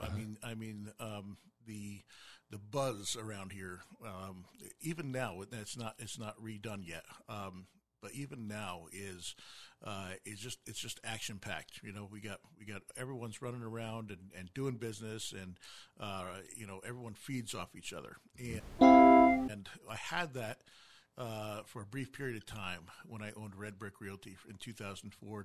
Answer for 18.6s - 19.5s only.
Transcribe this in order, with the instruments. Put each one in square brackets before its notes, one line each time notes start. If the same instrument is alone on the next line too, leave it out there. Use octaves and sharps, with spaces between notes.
[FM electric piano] C4 G4 [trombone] E4 [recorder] F5